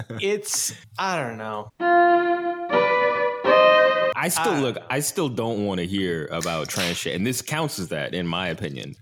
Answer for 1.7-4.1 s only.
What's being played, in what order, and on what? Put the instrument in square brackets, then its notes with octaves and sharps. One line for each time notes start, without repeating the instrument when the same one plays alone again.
[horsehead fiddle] F4
B4 D5
C5 D#5